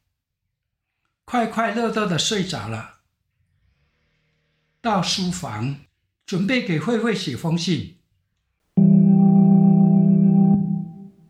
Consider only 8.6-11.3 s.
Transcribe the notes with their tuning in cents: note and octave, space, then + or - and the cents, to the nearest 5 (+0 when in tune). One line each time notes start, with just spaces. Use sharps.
E3 +0 G3 +0